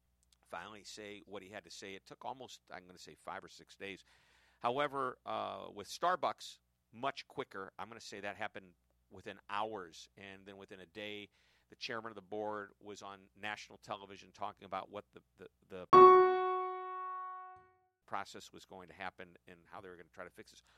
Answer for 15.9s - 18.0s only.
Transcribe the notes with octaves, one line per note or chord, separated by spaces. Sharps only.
F#4 C#6